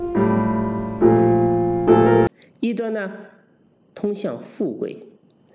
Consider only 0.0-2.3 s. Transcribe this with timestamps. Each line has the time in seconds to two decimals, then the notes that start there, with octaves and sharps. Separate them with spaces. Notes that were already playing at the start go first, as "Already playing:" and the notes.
Already playing: F4
0.15 A2 G3
1.01 A#2 F3 A3
1.87 A#2 F3 A3 A4
2.06 A#4